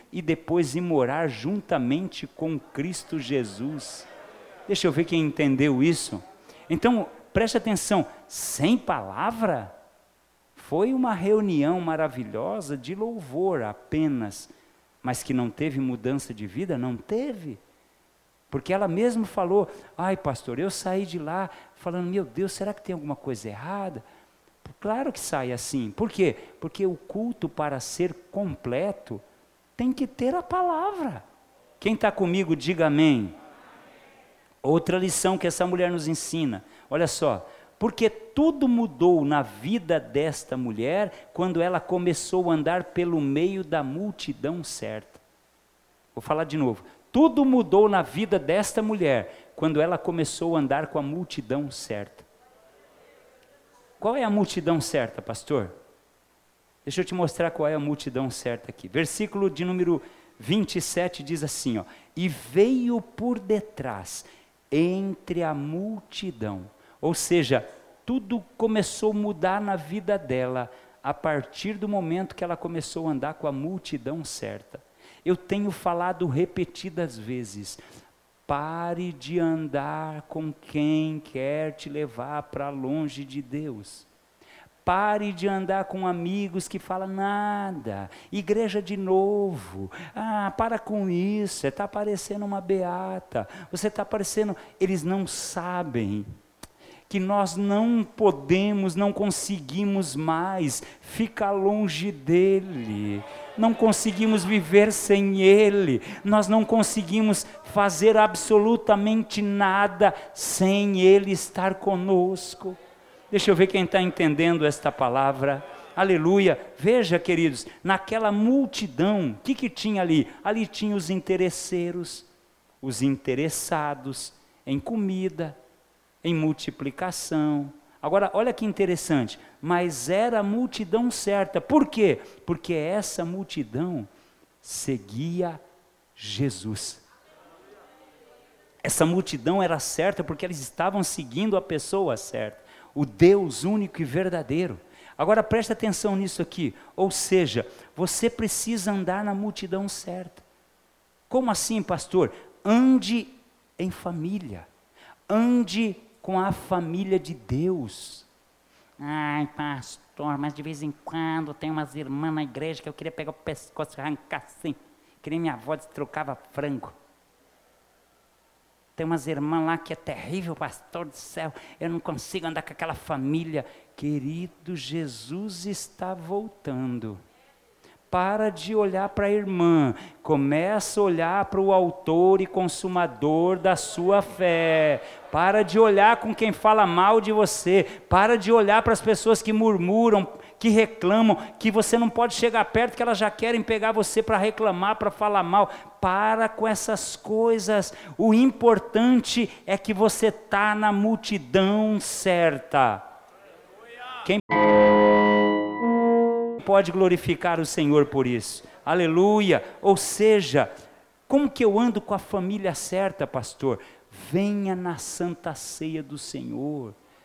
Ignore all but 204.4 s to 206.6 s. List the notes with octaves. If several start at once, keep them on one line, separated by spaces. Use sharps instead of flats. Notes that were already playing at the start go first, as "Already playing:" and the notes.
G#2 F3 B5
A#3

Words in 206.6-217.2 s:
pode glorificar o Senhor por isso? Aleluia! Ou seja, como que eu ando com a família certa, pastor? Venha na santa ceia do Senhor,